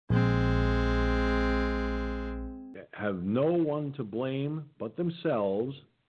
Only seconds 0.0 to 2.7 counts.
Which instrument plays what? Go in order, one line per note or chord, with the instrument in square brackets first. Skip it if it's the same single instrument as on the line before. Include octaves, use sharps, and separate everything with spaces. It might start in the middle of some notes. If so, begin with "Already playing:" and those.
[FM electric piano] A#1 [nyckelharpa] G#3 C4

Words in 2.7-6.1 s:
have no one to blame but themselves